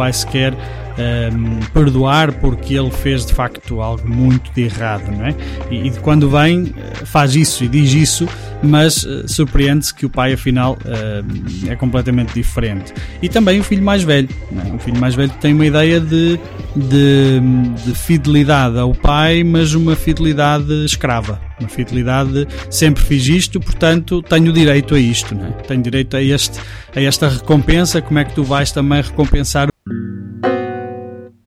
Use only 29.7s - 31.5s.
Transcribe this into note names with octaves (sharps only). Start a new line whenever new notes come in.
G2 A#2
B3 C4 F#4